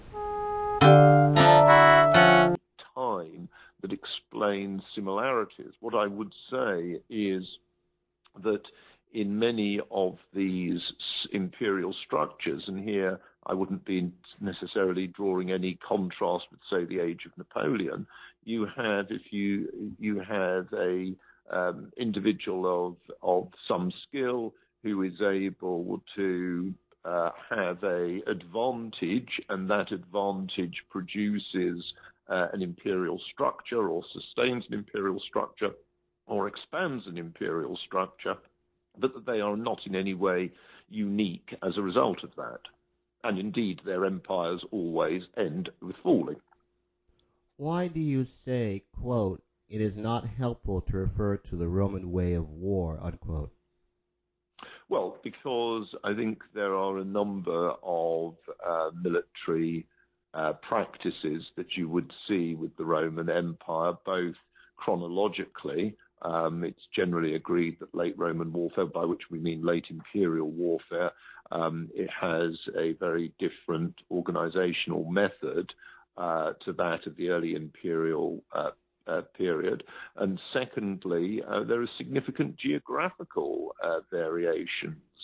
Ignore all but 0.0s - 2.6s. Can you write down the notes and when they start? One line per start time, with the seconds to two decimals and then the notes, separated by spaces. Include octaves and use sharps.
0.14 G#4
0.81 D3 G4 F5
1.36 F3 D4 A4 E5 A#5
1.68 E4 F#4
2.14 F3 C#4 F#5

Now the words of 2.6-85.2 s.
of time that explains similarities. What I would say is that in many of these imperial structures, and here I wouldn't be necessarily drawing any contrast with, say, the age of Napoleon. You have, if you you have a um, individual of of some skill who is able to uh, have a advantage, and that advantage produces uh, an imperial structure, or sustains an imperial structure, or expands an imperial structure, but that they are not in any way unique as a result of that. And indeed, their empires always end with falling. Why do you say, quote, it is not helpful to refer to the Roman way of war, unquote? Well, because I think there are a number of uh, military uh, practices that you would see with the Roman Empire, both chronologically. Um, it's generally agreed that late Roman warfare, by which we mean late imperial warfare, um, it has a very different organizational method uh, to that of the early imperial uh, uh, period. And secondly, uh, there are significant geographical uh, variations.